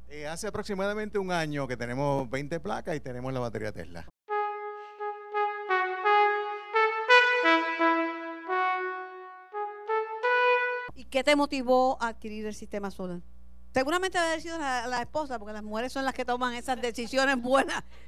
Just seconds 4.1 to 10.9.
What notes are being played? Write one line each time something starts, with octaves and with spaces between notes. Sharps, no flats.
G#4
G#4
G#4
F#4
G#4
A4
B4
E4
E4
F#4
G#4
A4
B4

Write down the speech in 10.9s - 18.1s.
¿Y qué te motivó a adquirir el sistema solar? Seguramente debe haber sido la, la esposa, porque las mujeres son las que toman esas decisiones buenas.